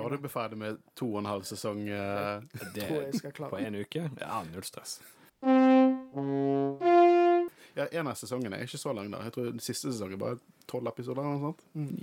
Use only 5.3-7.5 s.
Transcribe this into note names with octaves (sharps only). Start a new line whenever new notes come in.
C4
C#3
F4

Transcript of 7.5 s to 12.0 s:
Ja, En av sesongene er ikke så lang, da. Jeg tror den siste sesongen er bare tolv episoder. eller noe sånt.